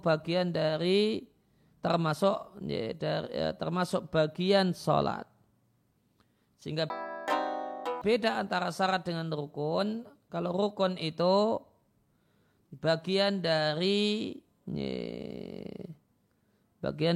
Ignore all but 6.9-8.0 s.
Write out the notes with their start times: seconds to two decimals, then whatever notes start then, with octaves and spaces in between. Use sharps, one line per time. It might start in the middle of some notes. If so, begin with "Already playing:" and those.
Already playing: G3 B3 E4
7.28 G3 C4 D#4 F#4
7.85 E3 B3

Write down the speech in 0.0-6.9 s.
bagian dari termasuk ya, dari, ya, termasuk bagian solat. Sehingga